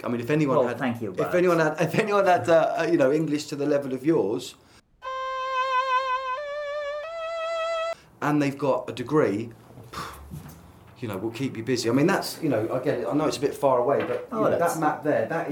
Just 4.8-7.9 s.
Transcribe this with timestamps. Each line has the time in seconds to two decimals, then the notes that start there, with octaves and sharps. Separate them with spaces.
5.03 C5
6.38 D5
7.04 E5